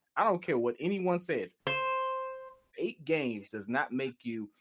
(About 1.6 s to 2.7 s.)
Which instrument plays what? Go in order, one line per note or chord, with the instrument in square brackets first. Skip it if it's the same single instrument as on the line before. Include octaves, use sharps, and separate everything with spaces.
[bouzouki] C5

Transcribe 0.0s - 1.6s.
I don't care what anyone says.